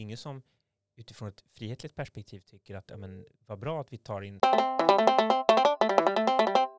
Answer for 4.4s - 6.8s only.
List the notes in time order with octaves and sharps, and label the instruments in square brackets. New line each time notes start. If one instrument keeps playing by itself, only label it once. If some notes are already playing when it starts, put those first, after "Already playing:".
[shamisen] C4
A3
C4
E3
G3
A3
C4
A3
C4
A3
C4
D4
A3
G3
E3
G3
A3
C4
A3
G3
C4